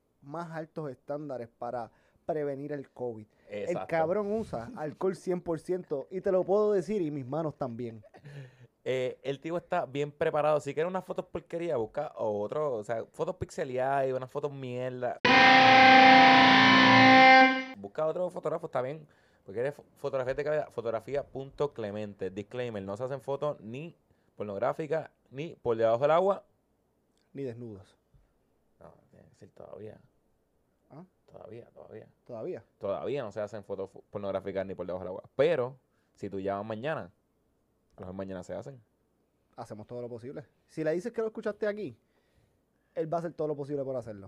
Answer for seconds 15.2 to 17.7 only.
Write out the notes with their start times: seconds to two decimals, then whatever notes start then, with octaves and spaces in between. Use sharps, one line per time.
15.25 C4 B4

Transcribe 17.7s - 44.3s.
Busca otro fotógrafo, está bien. Porque eres fo- fotografía de calidad, fotografía.clemente. Disclaimer, no se hacen fotos ni pornográficas ni por debajo del agua. Ni desnudos. No, tiene que ser todavía. Todavía, todavía. Todavía. Todavía no se hacen fotos pornográficas ni por debajo del agua. Pero, si tú llamas mañana, a lo mejor mañana se hacen. hacemos todo lo posible. Si le dices que lo escuchaste aquí, él va a hacer todo lo posible por hacerlo.